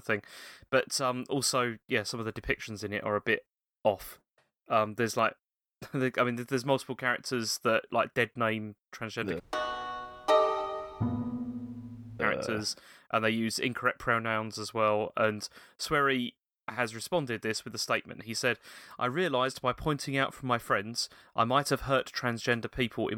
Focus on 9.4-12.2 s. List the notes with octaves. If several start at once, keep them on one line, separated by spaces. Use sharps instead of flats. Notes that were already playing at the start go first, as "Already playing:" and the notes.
B2 F#4
G4 A4 D#5
A2 A#3 B3